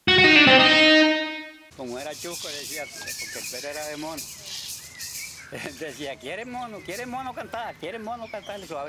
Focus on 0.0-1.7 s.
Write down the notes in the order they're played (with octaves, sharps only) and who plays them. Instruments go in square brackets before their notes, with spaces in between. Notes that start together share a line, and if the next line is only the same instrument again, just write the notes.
[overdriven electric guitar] F#4
F#4
D#4
D4
C4
D#4